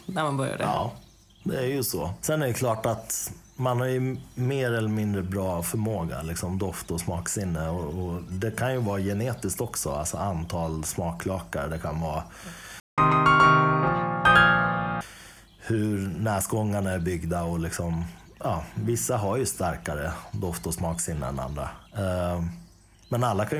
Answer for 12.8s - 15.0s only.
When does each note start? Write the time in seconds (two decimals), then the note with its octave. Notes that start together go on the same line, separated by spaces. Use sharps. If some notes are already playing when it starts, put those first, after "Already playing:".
12.98 C3 D#3 C6 D#6
13.12 C6 D#6
13.26 C#6 F6
13.40 C3 D#3 C#6 F6
13.83 A#2 F3
14.25 A#2 F3 D#6 G6
14.35 F6 G#6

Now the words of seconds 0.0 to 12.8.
när man började. ja, det är ju så. Sen är det klart att man har ju mer eller mindre bra förmåga, liksom doft och smaksinne. Och, och det kan ju vara genetiskt också, alltså antal smaklökar. Det kan vara